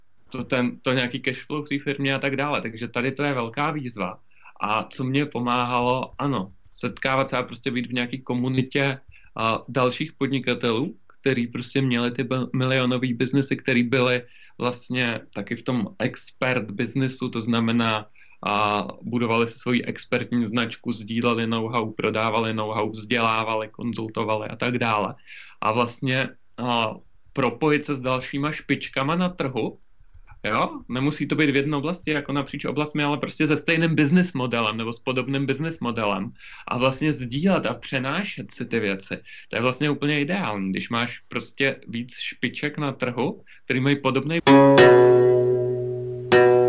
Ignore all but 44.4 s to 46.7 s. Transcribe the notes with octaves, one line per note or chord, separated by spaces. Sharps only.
C#3
B2
B2